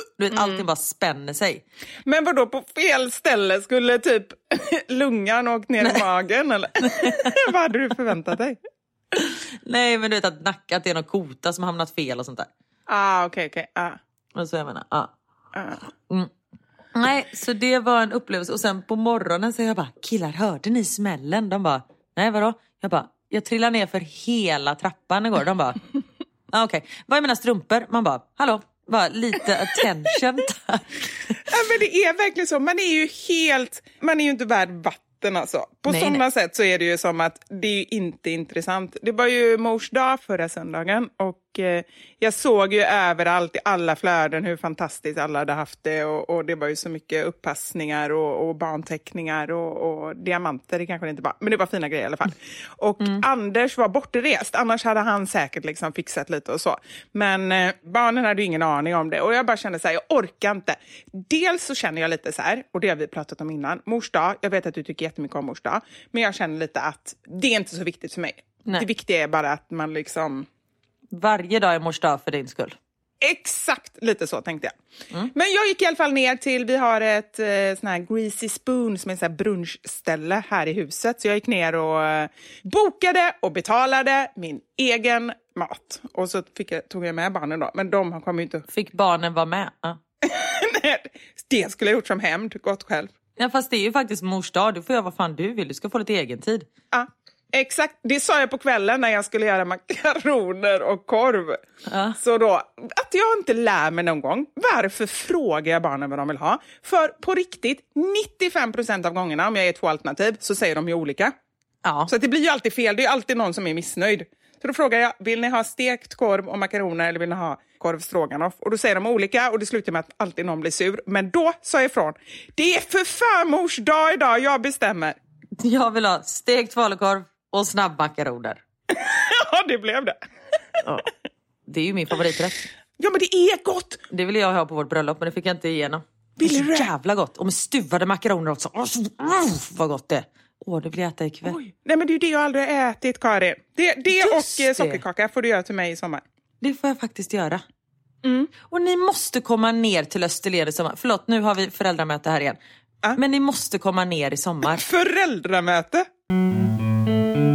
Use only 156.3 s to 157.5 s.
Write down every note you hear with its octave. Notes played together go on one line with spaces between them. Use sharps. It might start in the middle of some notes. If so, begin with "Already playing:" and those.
Already playing: F#3
A2
A2
A3
D3